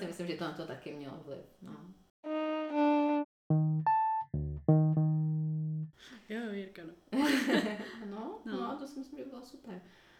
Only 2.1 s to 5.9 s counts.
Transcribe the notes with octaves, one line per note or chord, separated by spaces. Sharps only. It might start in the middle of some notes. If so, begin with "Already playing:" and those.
D#4
D4
D#3
A5
D2
D#3
D#3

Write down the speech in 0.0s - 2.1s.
si myslím, že to na to taky mělo vliv. No,